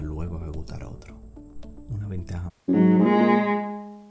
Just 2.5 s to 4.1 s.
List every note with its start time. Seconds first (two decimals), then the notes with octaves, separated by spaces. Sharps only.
2.68 F#2
2.73 G#2 F#3
2.99 G#2
3.04 A#2 G#3
3.19 A#2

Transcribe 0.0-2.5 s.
luego ejecutar otro. Una ventaja